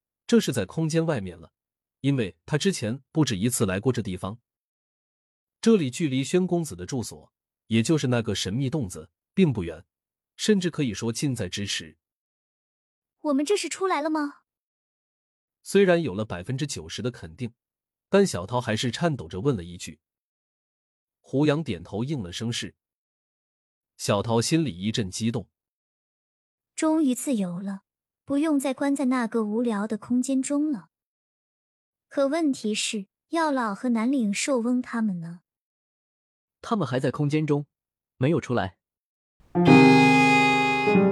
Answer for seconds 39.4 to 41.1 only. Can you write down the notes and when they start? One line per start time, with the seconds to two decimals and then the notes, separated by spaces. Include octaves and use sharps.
39.55 F3
39.67 C3 D#3 G#4
40.87 G#3
40.95 G3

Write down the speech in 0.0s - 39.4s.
这是在空间外面了。因为他之前不止一次来过这地方，这里距离宣公子的住所，也就是那个神秘洞子，并不远，甚至可以说近在咫尺。我们这是出来了吗？虽然有了百分之九十的肯定，但小桃还是颤抖着问了一句。胡杨点头应了声是。小桃心里一阵激动，终于自由了，不用再关在那个无聊的空间中了。可问题是，药老和南岭寿翁他们呢？他们还在空间中，没有出来。